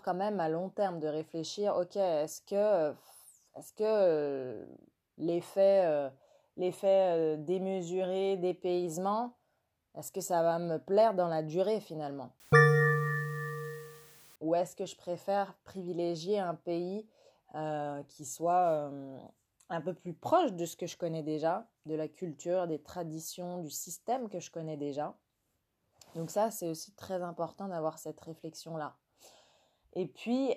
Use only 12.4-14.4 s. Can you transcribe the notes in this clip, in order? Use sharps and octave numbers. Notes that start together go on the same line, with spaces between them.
D3 A#4 D6 A6 A#6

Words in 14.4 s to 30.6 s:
Ou est-ce que je préfère privilégier un pays euh, qui soit euh, un peu plus proche de ce que je connais déjà, de la culture, des traditions, du système que je connais déjà? Donc ça, c'est aussi très important d'avoir cette réflexion-là. Et puis,